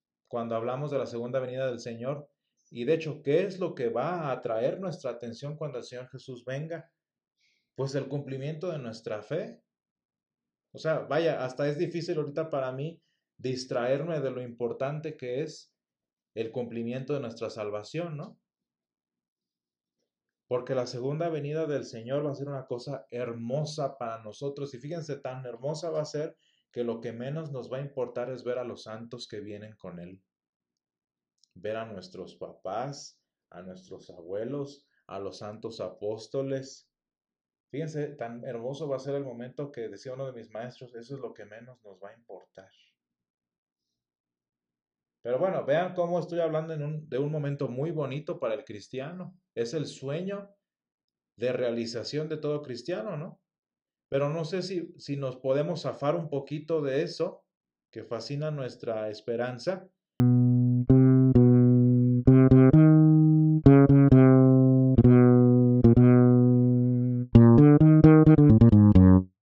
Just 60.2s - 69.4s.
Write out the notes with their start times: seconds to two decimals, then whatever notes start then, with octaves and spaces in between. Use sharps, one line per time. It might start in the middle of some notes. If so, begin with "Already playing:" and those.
Already playing: B2
60.90 C3
61.35 B2
62.27 C3
62.51 C3
62.73 D#3
63.66 C#3
63.89 C#3
64.12 C3
64.98 A#2
65.04 B2
65.84 A#2
65.97 B2
67.35 A#2
67.58 D3
67.80 D#3
68.04 D#3
68.26 D#3
68.38 D3
68.50 A2
68.61 A#2
68.72 G#2
68.95 F#2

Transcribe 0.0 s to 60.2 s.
cuando hablamos de la segunda venida del Señor? Y de hecho, ¿qué es lo que va a atraer nuestra atención cuando el Señor Jesús venga? Pues el cumplimiento de nuestra fe. O sea, vaya, hasta es difícil ahorita para mí distraerme de lo importante que es el cumplimiento de nuestra salvación, ¿no? Porque la segunda venida del Señor va a ser una cosa hermosa para nosotros. Y fíjense, tan hermosa va a ser que lo que menos nos va a importar es ver a los santos que vienen con Él. Ver a nuestros papás, a nuestros abuelos, a los santos apóstoles, Fíjense, tan hermoso va a ser el momento que decía uno de mis maestros, eso es lo que menos nos va a importar. Pero bueno, vean cómo estoy hablando de un momento muy bonito para el cristiano. Es el sueño de realización de todo cristiano, ¿no? Pero no sé si, si nos podemos zafar un poquito de eso que fascina nuestra esperanza